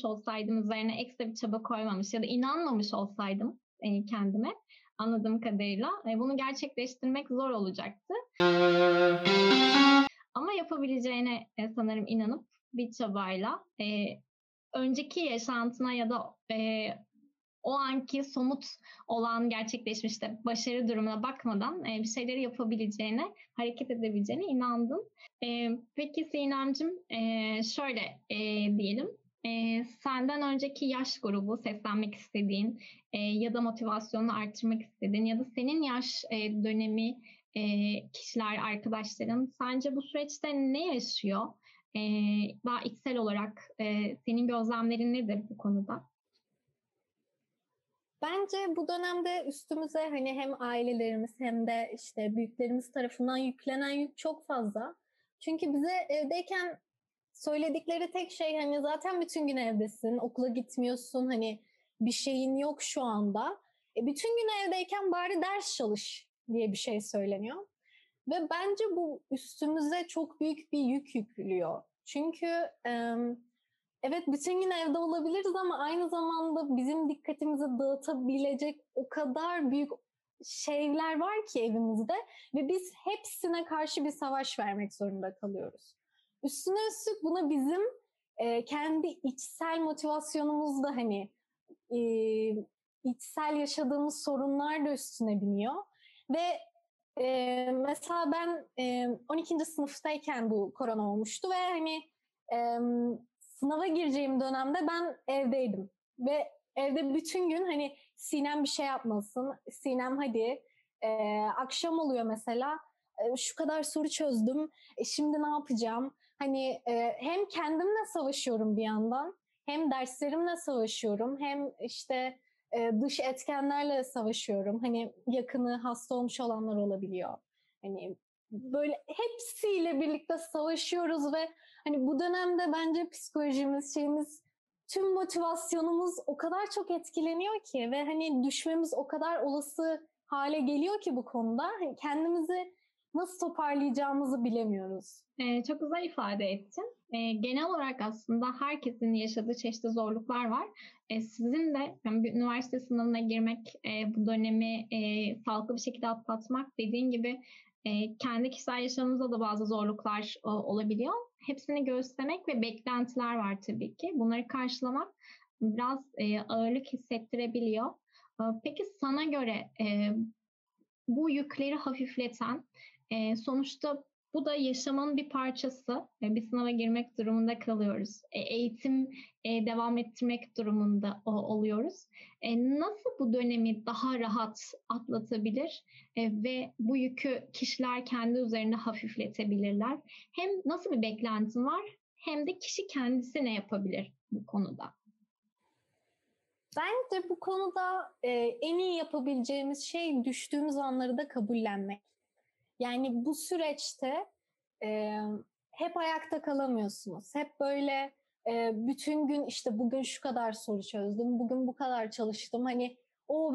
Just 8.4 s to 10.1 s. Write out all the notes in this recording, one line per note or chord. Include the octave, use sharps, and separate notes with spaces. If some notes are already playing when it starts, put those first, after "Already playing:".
Already playing: F3
G3
C4
C#4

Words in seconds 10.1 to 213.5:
Ama yapabileceğine e, sanırım inanıp bir çabayla e, önceki yaşantına ya da e, o anki somut olan gerçekleşmişte başarı durumuna bakmadan e, bir şeyleri yapabileceğine, hareket edebileceğine inandım. E, peki Sinem'cim e, şöyle e, diyelim. E, senden önceki yaş grubu seslenmek istediğin e, ya da motivasyonu arttırmak istediğin ya da senin yaş e, dönemi e, kişiler, arkadaşların sence bu süreçte ne yaşıyor? E, daha içsel olarak e, senin gözlemlerin nedir bu konuda? Bence bu dönemde üstümüze hani hem ailelerimiz hem de işte büyüklerimiz tarafından yüklenen yük çok fazla. Çünkü bize evdeyken söyledikleri tek şey hani zaten bütün gün evdesin, okula gitmiyorsun, hani bir şeyin yok şu anda. E, bütün gün evdeyken bari ders çalış diye bir şey söyleniyor. Ve bence bu üstümüze çok büyük bir yük yüklüyor. Çünkü e, evet bütün gün evde olabiliriz ama aynı zamanda bizim dikkatimizi dağıtabilecek o kadar büyük şeyler var ki evimizde ve biz hepsine karşı bir savaş vermek zorunda kalıyoruz. Üstüne üstlük buna bizim e, kendi içsel motivasyonumuz da hani e, içsel yaşadığımız sorunlar da üstüne biniyor. Ve e, mesela ben e, 12. sınıftayken bu korona olmuştu ve hani e, sınava gireceğim dönemde ben evdeydim. Ve evde bütün gün hani Sinem bir şey yapmasın, Sinem hadi e, akşam oluyor mesela şu kadar soru çözdüm, e, şimdi ne yapacağım? Hani e, hem kendimle savaşıyorum bir yandan, hem derslerimle savaşıyorum, hem işte e, dış etkenlerle savaşıyorum. Hani yakını hasta olmuş olanlar olabiliyor. Hani böyle hepsiyle birlikte savaşıyoruz ve hani bu dönemde bence psikolojimiz, şeyimiz, tüm motivasyonumuz o kadar çok etkileniyor ki ve hani düşmemiz o kadar olası hale geliyor ki bu konuda. Hani kendimizi nasıl toparlayacağımızı bilemiyoruz. Ee, çok güzel ifade ettin. Ee, genel olarak aslında herkesin yaşadığı çeşitli zorluklar var. Ee, sizin de yani bir üniversite sınavına girmek, e, bu dönemi e, sağlıklı bir şekilde atlatmak dediğin gibi e, kendi kişisel yaşamımızda da bazı zorluklar e, olabiliyor. Hepsini göğüslemek ve beklentiler var tabii ki. Bunları karşılamak biraz e, ağırlık hissettirebiliyor. E, peki sana göre e, bu yükleri hafifleten e, sonuçta bu da yaşamın bir parçası. E, bir sınava girmek durumunda kalıyoruz. E, eğitim e, devam ettirmek durumunda oluyoruz. Nasıl bu dönemi daha rahat atlatabilir ve bu yükü kişiler kendi üzerinde hafifletebilirler? Hem nasıl bir beklentin var hem de kişi kendisi ne yapabilir bu konuda? Bence bu konuda e, en iyi yapabileceğimiz şey düştüğümüz anları da kabullenmek. Yani bu süreçte e, hep ayakta kalamıyorsunuz. Hep böyle e, bütün gün işte bugün şu kadar soru çözdüm, bugün bu kadar çalıştım. Hani o